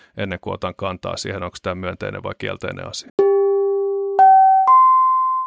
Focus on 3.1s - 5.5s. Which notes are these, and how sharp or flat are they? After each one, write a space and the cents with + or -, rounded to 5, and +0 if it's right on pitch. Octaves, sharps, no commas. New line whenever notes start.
G4 +20
G5 -40
C6 -15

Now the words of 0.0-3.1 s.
ennen kuin otan kantaa siihen, onko tämä myönteinen vai kielteinen asia.